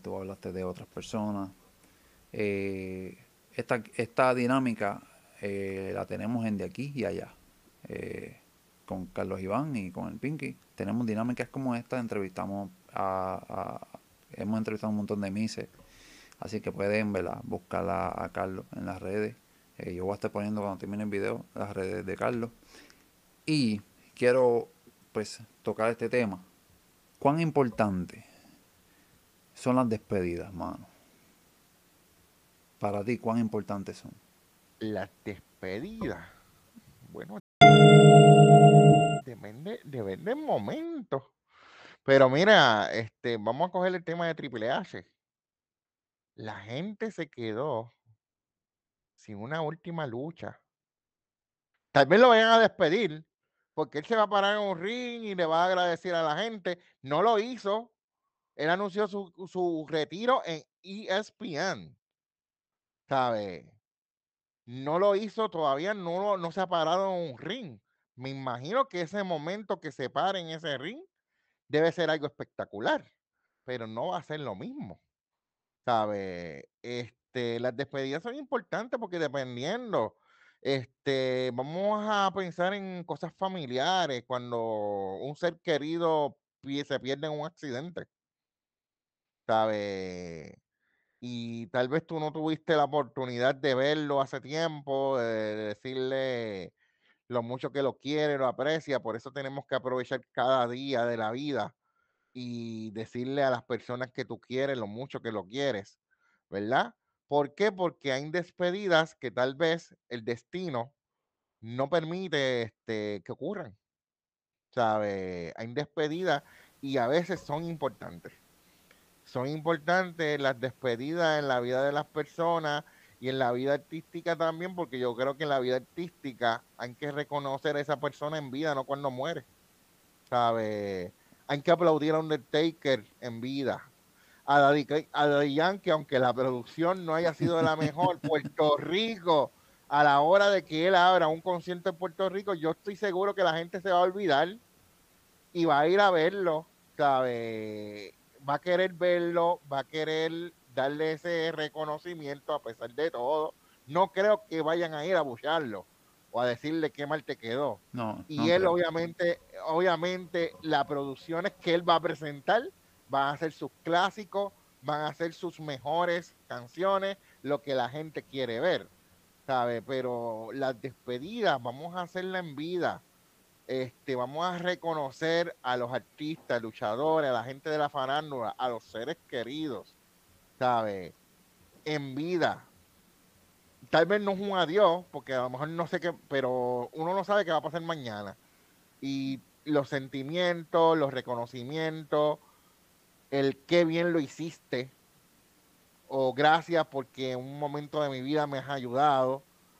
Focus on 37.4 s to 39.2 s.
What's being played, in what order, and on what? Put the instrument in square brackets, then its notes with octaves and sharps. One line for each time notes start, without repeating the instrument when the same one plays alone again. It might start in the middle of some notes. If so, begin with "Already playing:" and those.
[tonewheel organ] D3 D#3 G#3 [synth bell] F5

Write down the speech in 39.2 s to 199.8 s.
depende, depende del momento. Pero mira, este, vamos a coger el tema de Triple H. La gente se quedó sin una última lucha. Tal vez lo vayan a despedir, porque él se va a parar en un ring y le va a agradecer a la gente. No lo hizo. Él anunció su, retiro en ESPN. ¿Sabe? No lo hizo todavía, no, no se ha parado en un ring. Me imagino que ese momento que se pare en ese ring debe ser algo espectacular, pero no va a ser lo mismo. ¿Sabe? Este, las despedidas son importantes porque dependiendo, este, vamos a pensar en cosas familiares cuando un ser querido se pierde en un accidente. ¿Sabe? Y tal vez tú no tuviste la oportunidad de verlo hace tiempo, de, decirle lo mucho que lo quiere, lo aprecia, por eso tenemos que aprovechar cada día de la vida y decirle a las personas que tú quieres lo mucho que lo quieres, ¿verdad? ¿Por qué? Porque hay despedidas que tal vez el destino no permite este, que ocurran. ¿Sabe? Hay despedidas y a veces son importantes son importantes las despedidas en la vida de las personas y en la vida artística también, porque yo creo que en la vida artística hay que reconocer a esa persona en vida, no cuando muere. ¿Sabe? Hay que aplaudir a Undertaker en vida. A Daddy, a Yankee, aunque la producción no haya sido la mejor, Puerto Rico, a la hora de que él abra un concierto en Puerto Rico, yo estoy seguro que la gente se va a olvidar y va a ir a verlo, ¿sabe? va a querer verlo, va a querer darle ese reconocimiento a pesar de todo. No creo que vayan a ir a buscarlo o a decirle qué mal te quedó. No, y él obviamente, obviamente las producciones que él va a presentar van a ser sus clásicos, van a ser sus mejores canciones, lo que la gente quiere ver, ¿sabe? Pero las despedidas vamos a hacerla en vida este, vamos a reconocer a los artistas, luchadores, a la gente de la farándula, a los seres queridos, ¿sabe? En vida. Tal vez no es un adiós, porque a lo mejor no sé qué, pero uno no sabe qué va a pasar mañana. Y los sentimientos, los reconocimientos, el qué bien lo hiciste, o gracias porque en un momento de mi vida me has ayudado